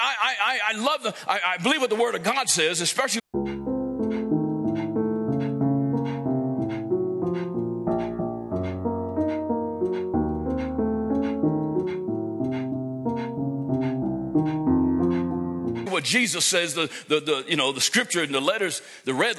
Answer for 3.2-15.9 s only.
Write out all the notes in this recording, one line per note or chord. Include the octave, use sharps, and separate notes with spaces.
C#2
C4
A3
D#3
A2
A3
C#3
C#3
A#3
C3
A2
F#3
F3
A#2
A#1
A#1
F#2
A#3
D#4
A#3
F#3
D#2
C4
A3
C#4
D#3
F#3
A2
C3
C3
A#3
C#3
C3
C2
D#3
F2
F3
F3
A#2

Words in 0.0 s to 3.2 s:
I, I, I love the, I, I, believe what the word of God says, especially